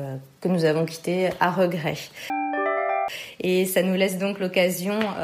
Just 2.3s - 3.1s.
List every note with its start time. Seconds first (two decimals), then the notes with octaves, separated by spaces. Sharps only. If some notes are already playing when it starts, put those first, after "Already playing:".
Already playing: D4 G5
2.53 G4 D5
2.66 E5
2.77 F5
2.89 G5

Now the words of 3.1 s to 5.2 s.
Et ça nous laisse donc l'occasion